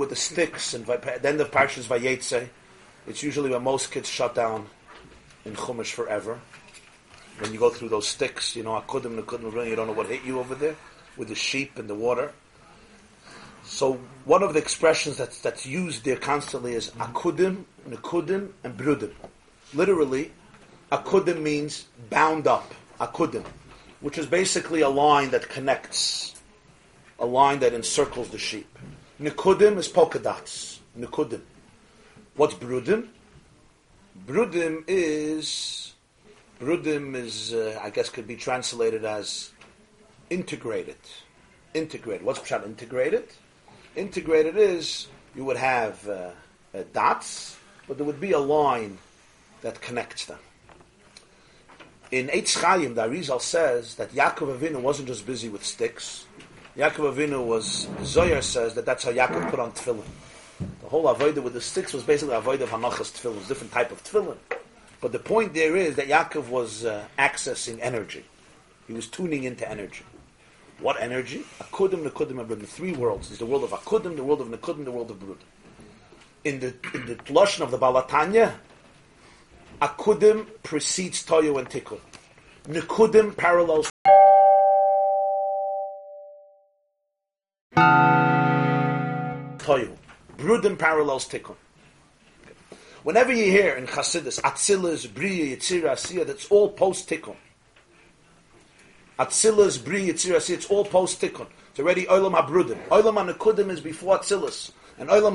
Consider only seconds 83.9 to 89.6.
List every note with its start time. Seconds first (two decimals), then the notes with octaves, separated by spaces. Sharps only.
84.05 D5 G5
87.77 C#3 E3 B3 F#5 A5 D#6 F6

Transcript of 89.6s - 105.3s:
Toyu. Brudim parallels Tikkun. Whenever you hear in Chassidus, Atzilas, Bria, Yitzira, Asiya, that's all post Tikkun. Atzilas, Bria, Yitzira, Asiya, it's all post Tikkun. It's already Olam HaBrudim. Olam HaNekudim is before Atzilas. And Olam